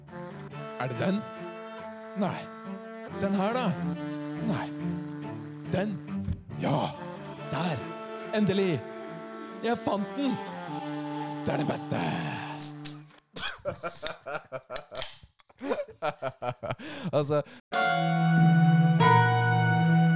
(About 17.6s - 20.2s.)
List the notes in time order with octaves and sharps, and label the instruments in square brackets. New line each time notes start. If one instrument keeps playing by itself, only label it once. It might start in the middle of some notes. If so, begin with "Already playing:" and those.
[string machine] E3 [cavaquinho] C#5 F5 [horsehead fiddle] F#5
[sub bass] D3
[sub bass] A#2 [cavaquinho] A#4 B5 [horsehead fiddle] F#5
[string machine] E3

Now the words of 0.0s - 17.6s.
Er det den? Nei. Den her, da? Nei. Den? Ja! Der! Endelig! Jeg fant den! Det er det beste! altså,